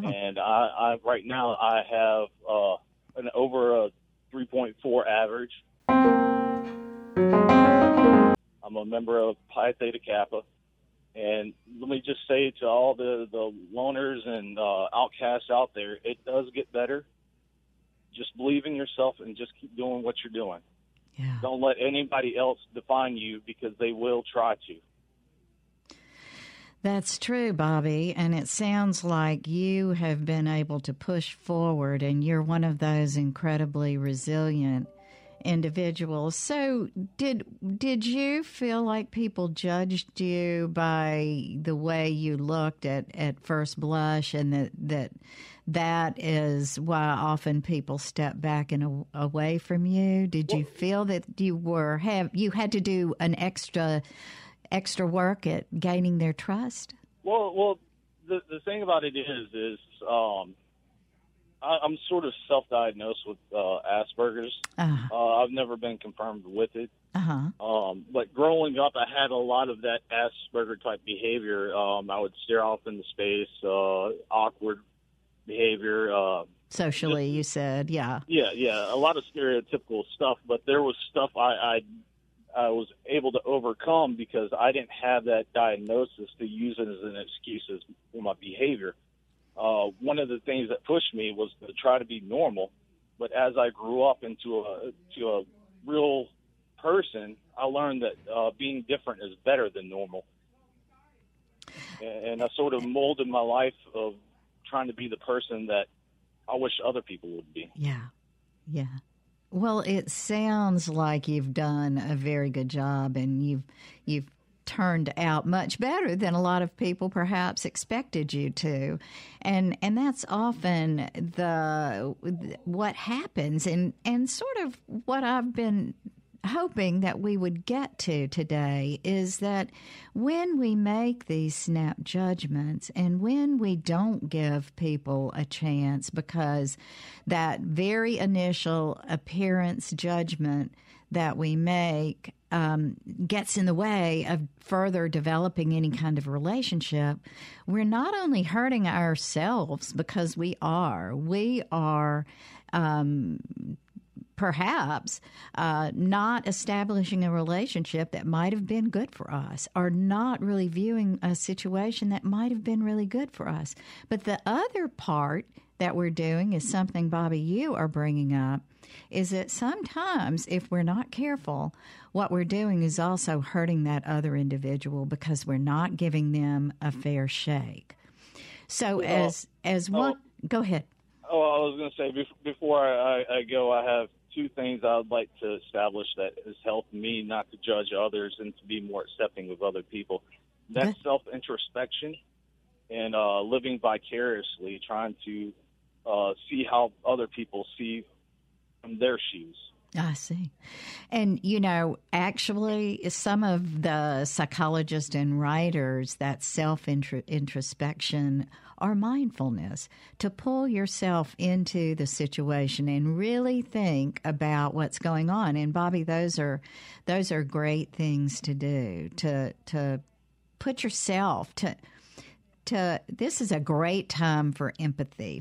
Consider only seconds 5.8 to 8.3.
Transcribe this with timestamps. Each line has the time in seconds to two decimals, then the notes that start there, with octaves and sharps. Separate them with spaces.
5.89 C4
6.05 A#3
7.17 F#3
7.33 G#3
7.49 C4
7.65 C#4
7.81 D#4
7.97 C4
8.04 A#3
8.13 G#3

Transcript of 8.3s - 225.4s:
I'm a member of Phi Theta Kappa, and let me just say to all the the loners and uh, outcasts out there, it does get better just believe in yourself and just keep doing what you're doing. Yeah. Don't let anybody else define you because they will try to. That's true, Bobby. And it sounds like you have been able to push forward and you're one of those incredibly resilient individuals. So did did you feel like people judged you by the way you looked at, at first blush and that that that is why often people step back and a, away from you? Did you feel that you were have you had to do an extra extra work at gaining their trust? Well, well, the the thing about it is is um I, I'm sort of self-diagnosed with uh, Asperger's. Uh-huh. Uh, I've never been confirmed with it. Uh-huh. Um, but growing up, I had a lot of that Asperger type behavior. Um, I would stare off into space, uh, awkward behavior. Uh, Socially, just, you said, yeah, yeah, yeah, a lot of stereotypical stuff. But there was stuff I, I I was able to overcome because I didn't have that diagnosis to use it as an excuse for my behavior uh, one of the things that pushed me was to try to be normal. But as I grew up into a to a real person, I learned that uh, being different is better than normal. And, and I sort of molded my life of trying to be the person that I wish other people would be. Yeah, yeah. Well, it sounds like you've done a very good job, and you've you've turned out much better than a lot of people perhaps expected you to. And and that's often the what happens and and sort of what I've been hoping that we would get to today is that when we make these snap judgments and when we don't give people a chance because that very initial appearance judgment that we make um, gets in the way of further developing any kind of relationship, we're not only hurting ourselves because we are, we are. Um, perhaps uh, not establishing a relationship that might have been good for us or not really viewing a situation that might have been really good for us. But the other part that we're doing is something, Bobby, you are bringing up is that sometimes if we're not careful, what we're doing is also hurting that other individual because we're not giving them a fair shake. So as as one, oh, go ahead. Oh, I was going to say before I, I go, I have two things I'd like to establish that has helped me not to judge others and to be more accepting of other people. That's okay. self introspection and uh, living vicariously, trying to uh, see how other people see from their shoes. I see. And, you know, actually, some of the psychologists and writers that self introspection or mindfulness to pull yourself into the situation and really think about what's going on. And Bobby, those are those are great things to do to to put yourself to to this is a great time for empathy